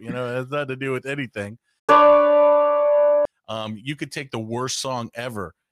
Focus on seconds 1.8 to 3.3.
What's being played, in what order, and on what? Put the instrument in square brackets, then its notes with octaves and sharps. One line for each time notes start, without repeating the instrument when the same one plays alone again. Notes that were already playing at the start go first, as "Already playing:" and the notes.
[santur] D4 B4 C#5 D5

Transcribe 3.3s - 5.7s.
Um, you could take the worst song ever,